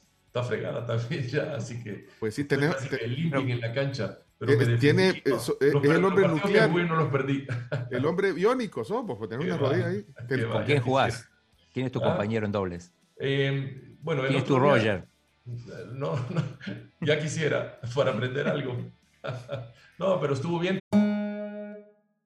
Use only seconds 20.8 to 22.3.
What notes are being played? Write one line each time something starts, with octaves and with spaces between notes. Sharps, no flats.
G#3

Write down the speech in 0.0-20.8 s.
está fregada también ya, así que. Pues sí, tenemos. El en la cancha. Pero eh, tiene, es, el hombre nuclear. no los perdí. El hombre biónico somos, pues tener una rodilla ahí. ¿Con quién jugás? ¿Quién es tu ah. compañero en dobles? Eh, bueno, ¿Quién es tu Roger? no, no, ya quisiera para aprender algo. no, pero estuvo bien.